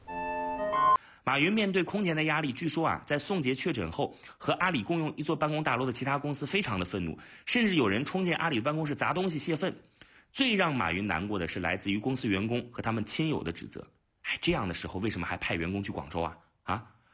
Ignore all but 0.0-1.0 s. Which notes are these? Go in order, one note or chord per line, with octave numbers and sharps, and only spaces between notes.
F2 A5
G#3 D#5
D3 C6 C#6 F#6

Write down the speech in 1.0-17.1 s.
马云面对空前的压力，据说啊，在宋杰确诊后，和阿里共用一座办公大楼的其他公司非常的愤怒，甚至有人冲进阿里办公室砸东西泄愤。最让马云难过的是来自于公司员工和他们亲友的指责。哎，这样的时候为什么还派员工去广州啊？啊，